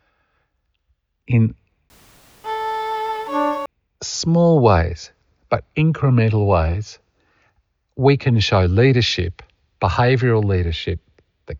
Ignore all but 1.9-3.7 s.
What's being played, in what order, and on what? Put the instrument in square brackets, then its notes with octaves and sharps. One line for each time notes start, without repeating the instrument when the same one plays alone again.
[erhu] A4
[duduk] D4 [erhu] C#5